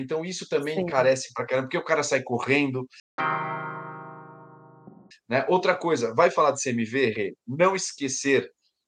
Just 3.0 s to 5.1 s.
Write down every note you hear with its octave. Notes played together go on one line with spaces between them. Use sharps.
C3 D#3 F#3 C4 E4 G5